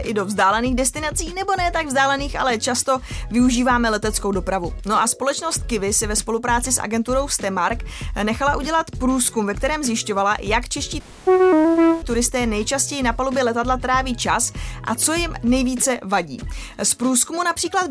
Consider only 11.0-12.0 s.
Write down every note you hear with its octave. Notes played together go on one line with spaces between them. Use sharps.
F#4
F#4
D#4
E4
E4